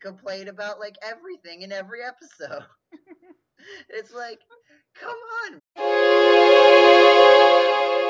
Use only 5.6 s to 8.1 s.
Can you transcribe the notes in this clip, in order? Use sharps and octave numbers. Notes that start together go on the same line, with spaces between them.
F4 G#4 C5 C#5